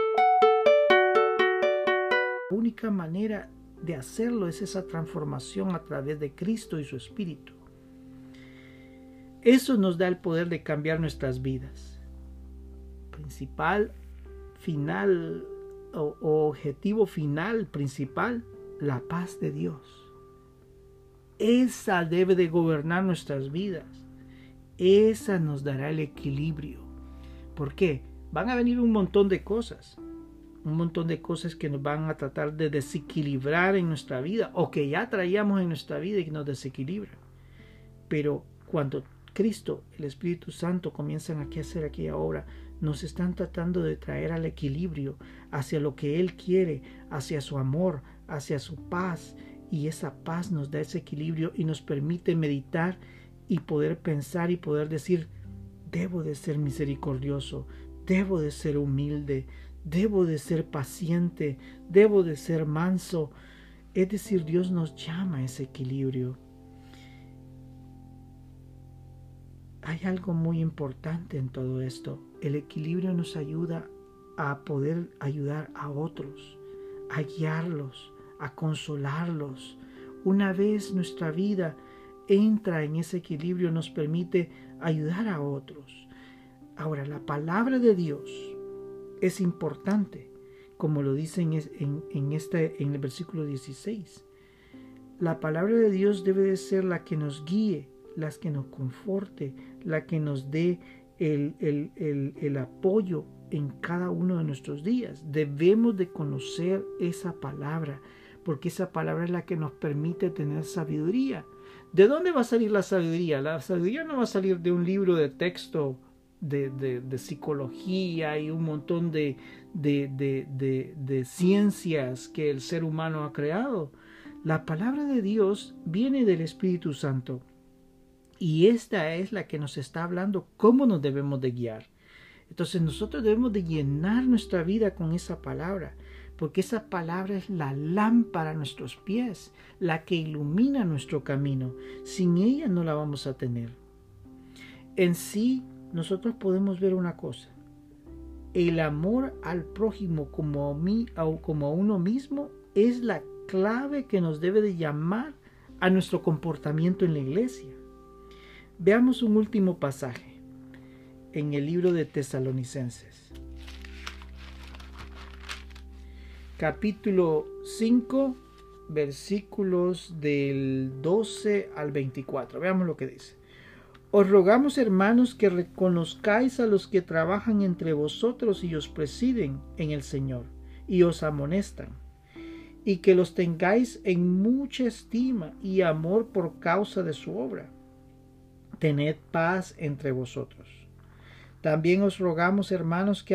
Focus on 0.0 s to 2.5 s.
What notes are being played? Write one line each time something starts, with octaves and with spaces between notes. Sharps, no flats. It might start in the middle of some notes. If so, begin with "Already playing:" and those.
Already playing: A4
F#5
A4
D5
F#4
A4
F#4
D5
F#4
B4